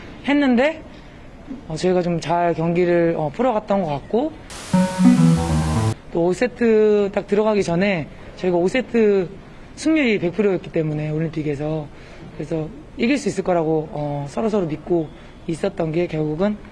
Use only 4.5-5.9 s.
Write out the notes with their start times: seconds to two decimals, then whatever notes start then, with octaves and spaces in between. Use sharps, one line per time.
4.73 F#3
5.05 B3
5.17 E3
5.37 E2
5.49 D#2
5.62 D#2
5.76 A2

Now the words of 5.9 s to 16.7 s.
또 5세트 딱 들어가기 전에 저희가 5세트 승률이 100%였기 때문에 올림픽에서 그래서 이길 수 있을 거라고 어, 서로 서로 믿고 있었던 게 결국은